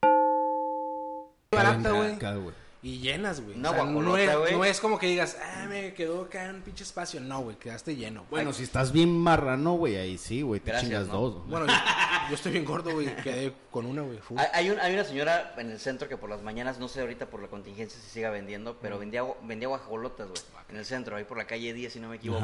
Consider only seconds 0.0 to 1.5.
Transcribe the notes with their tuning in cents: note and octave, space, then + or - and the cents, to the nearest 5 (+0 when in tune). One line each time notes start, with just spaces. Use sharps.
D#4 +0 C5 +0 A5 -20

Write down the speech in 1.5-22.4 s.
barata, güey. Y llenas, güey. Una O sea, no, es, no es como que digas, ah, me quedó acá en un pinche espacio. No, güey, quedaste lleno. Bueno, Ay, si estás bien marrano, güey, ahí sí, güey, te Gracias, chingas ¿no? dos. güey. Bueno, yo, Yo estoy bien gordo, güey. Quedé con una, güey. Hay, hay un- hay una señora en el centro que por las mañanas, no sé ahorita por la contingencia si siga vendiendo, pero vendía, vendía guajolotas, güey. En el centro, ahí por la calle 10, si no me equivoco.